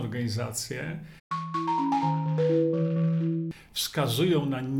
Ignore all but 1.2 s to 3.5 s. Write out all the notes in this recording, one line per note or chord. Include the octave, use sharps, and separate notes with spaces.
E3 C#6
E4 C#6
A#5
C#4 B5
G#5
D#3 A#5
D#3
B4
E4
E3
E3
E4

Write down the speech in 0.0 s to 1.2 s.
organizacje